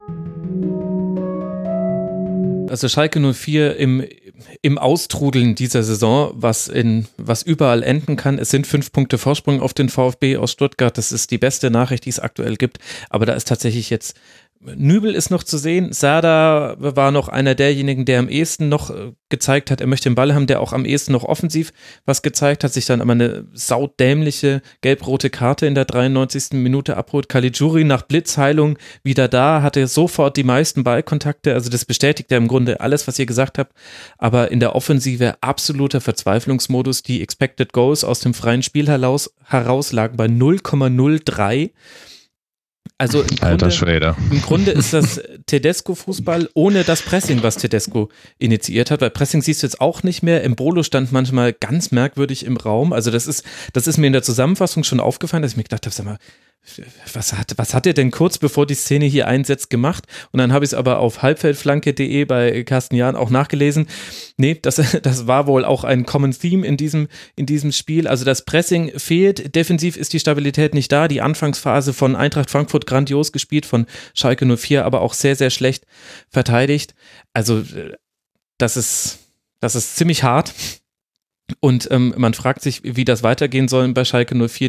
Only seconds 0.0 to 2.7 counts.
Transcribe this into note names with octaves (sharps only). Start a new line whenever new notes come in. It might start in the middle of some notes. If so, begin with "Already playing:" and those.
Already playing: G#4
E3
E3
F#3
D#4
F#3
F#3
D#4 C#5
D#4
D#5
F#3
E5
F#3
C#3
F#3
F#3
C#3